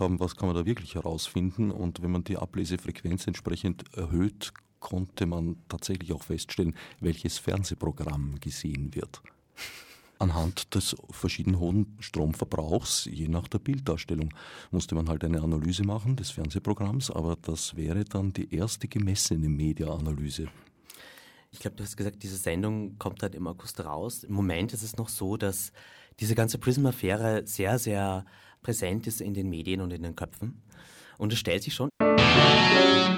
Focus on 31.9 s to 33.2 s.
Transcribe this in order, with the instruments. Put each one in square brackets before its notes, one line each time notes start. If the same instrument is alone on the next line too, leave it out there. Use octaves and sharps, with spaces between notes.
[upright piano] A3 D4
[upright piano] E2 [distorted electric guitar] B2
[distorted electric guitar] C#3
[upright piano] B2 A3 D4 F#4 [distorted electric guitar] D3
[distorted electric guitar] E3
[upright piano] B2 [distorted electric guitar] F#3
[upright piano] G3 C#4 F#4
A2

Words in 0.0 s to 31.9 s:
haben, was kann man da wirklich herausfinden. Und wenn man die Ablesefrequenz entsprechend erhöht, konnte man tatsächlich auch feststellen, welches Fernsehprogramm gesehen wird anhand des verschieden hohen Stromverbrauchs, je nach der Bilddarstellung, musste man halt eine Analyse machen des Fernsehprogramms, aber das wäre dann die erste gemessene Media-Analyse. Ich glaube, du hast gesagt, diese Sendung kommt halt im August raus. Im Moment ist es noch so, dass diese ganze Prism-Affäre sehr, sehr präsent ist in den Medien und in den Köpfen. Und es stellt sich schon